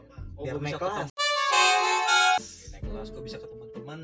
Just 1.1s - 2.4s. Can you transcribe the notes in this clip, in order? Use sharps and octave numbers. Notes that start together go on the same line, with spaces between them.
D5
C#5
F#4 G#4 C5
F#4 A4
F#5 G#5 F6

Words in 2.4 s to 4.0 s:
ketemu- naik kelas gue bisa ketemu teman.